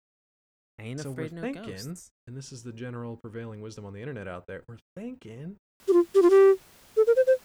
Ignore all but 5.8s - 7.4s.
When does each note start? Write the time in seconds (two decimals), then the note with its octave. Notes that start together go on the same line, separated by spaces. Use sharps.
5.88 G4
5.93 F4
6.15 G4
6.22 F4
6.30 G4
6.97 A4
7.07 A#4
7.16 C5
7.27 C5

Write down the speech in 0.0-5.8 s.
I ain't So we're afraid of no thinking- ghosts. And this is the general prevailing wisdom on the internet out there. We're thinking